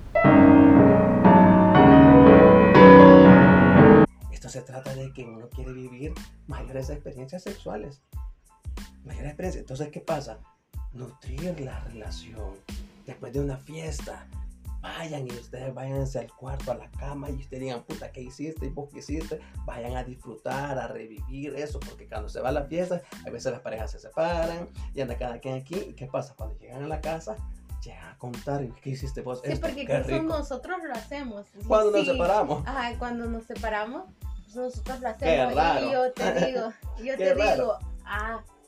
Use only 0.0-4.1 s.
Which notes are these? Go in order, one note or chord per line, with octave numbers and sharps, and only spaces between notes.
E5
G#1 F#2 D#3 D#5
B1 B2 G#3
A1 G#2 F#3 A5
D#2 C#3 G#3 F#5
D#5
B4
B1 A2 G#3
B4
F#2 D#3 F#3 B4
C#5
F#1 E2 B2
E1 E2 D#3 A3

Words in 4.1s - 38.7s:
Esto se trata de que uno quiere vivir mayores experiencias sexuales. Mayores experiencias. Entonces, ¿qué pasa? Nutrir la relación. Después de una fiesta, vayan y ustedes váyanse al cuarto, a la cama y ustedes digan, puta, ¿qué hiciste? ¿Y vos qué hiciste? Vayan a disfrutar, a revivir eso, porque cuando se va a la fiesta, a veces las parejas se separan y anda cada quien aquí. ¿Y qué pasa? Cuando llegan a la casa, llegan a contar, ¿y ¿qué hiciste vos? Sí, Esto, porque qué rico. nosotros lo hacemos. Cuando nos separamos. Ajá, cuando nos separamos, pues nosotros lo Qué hacemos. raro. Y yo te digo, yo Qué te raro. digo, ah,